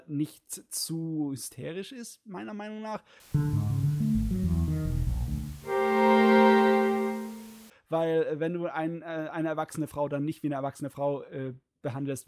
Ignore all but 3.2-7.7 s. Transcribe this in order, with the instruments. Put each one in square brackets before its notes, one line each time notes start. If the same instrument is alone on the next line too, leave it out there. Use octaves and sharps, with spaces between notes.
[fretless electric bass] D3
G#2
C#3
D3
A3
G#1
F#3
E2
D#3
E1
A#1
D2
[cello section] A3 A#4 C5 [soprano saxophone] G4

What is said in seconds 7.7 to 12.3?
Weil, äh, wenn du ein, äh, eine erwachsene Frau dann nicht wie eine erwachsene Frau äh, behandelst,